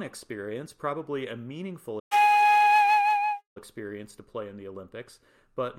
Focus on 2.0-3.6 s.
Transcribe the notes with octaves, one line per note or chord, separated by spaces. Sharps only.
G#5